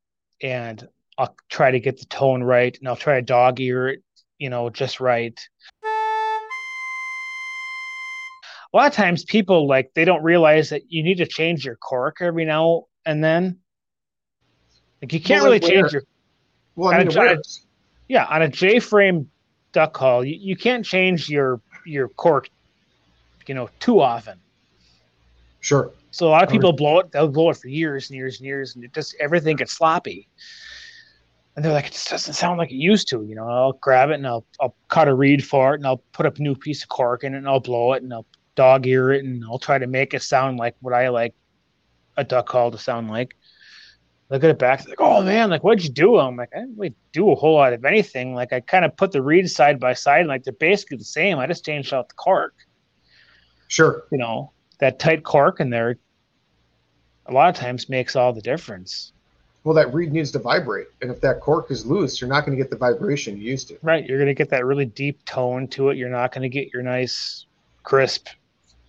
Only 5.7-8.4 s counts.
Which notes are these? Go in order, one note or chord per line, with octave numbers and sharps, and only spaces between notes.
A4
C6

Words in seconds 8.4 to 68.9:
A lot of times people like they don't realize that you need to change your cork every now and then. Like you can't well, really change your well, I mean, a, yeah, on a J frame duck call, you, you can't change your your cork, you know, too often. Sure. So a lot of people blow it. They'll blow it for years and years and years, and it just everything gets sloppy. And they're like, it just doesn't sound like it used to. You know, I'll grab it and I'll I'll cut a reed for it, and I'll put a new piece of cork in it, and I'll blow it, and I'll dog ear it, and I'll try to make it sound like what I like a duck call to sound like. Look at it back, like, oh man, like what'd you do? I'm like, I didn't really do a whole lot of anything. Like I kind of put the reeds side by side, and like they're basically the same. I just changed out the cork. Sure. You know, that tight cork in there a lot of times makes all the difference. Well, that reed needs to vibrate, and if that cork is loose, you're not going to get the vibration you used to. Right, you're going to get that really deep tone to it. You're not going to get your nice, crisp,